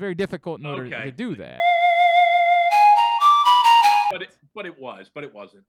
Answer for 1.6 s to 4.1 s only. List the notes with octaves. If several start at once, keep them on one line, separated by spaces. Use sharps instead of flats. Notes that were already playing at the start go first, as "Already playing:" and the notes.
Already playing: F5
G#5
A#5
D6
B5
A#5
G#5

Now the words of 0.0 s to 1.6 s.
very difficult in order Okay, to do that.